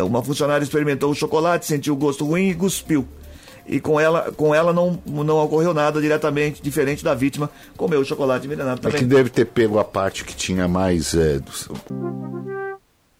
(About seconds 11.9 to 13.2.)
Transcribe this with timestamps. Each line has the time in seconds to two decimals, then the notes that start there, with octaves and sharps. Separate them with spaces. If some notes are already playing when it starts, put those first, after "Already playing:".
Already playing: C3 G3 C4 G4
11.99 F4
12.18 D#4
12.31 F4
12.44 G4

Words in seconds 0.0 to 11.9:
Uma funcionária experimentou o chocolate, sentiu o gosto ruim e cuspiu. E com ela, com ela não, não ocorreu nada diretamente diferente da vítima. Comeu o chocolate envenenado É que também. deve ter pego a parte que tinha mais é,